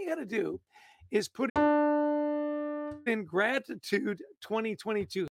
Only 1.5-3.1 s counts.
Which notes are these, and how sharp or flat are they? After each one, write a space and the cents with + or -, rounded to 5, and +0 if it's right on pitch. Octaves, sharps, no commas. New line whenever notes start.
D4 +15